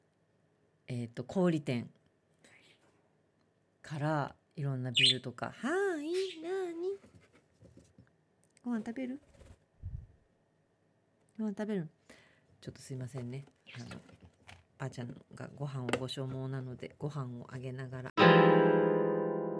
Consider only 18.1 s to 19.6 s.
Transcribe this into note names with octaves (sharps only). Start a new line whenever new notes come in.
E3 F3 G3 G#3 D#4 E4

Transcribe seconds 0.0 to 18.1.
えっ、ー、と小売店からいろんなビルとか「はいなに？ご飯食べる？ご飯食べる？ちょっとすいませんね。あのあちゃんがご飯をご所望なのでご飯をあげながら。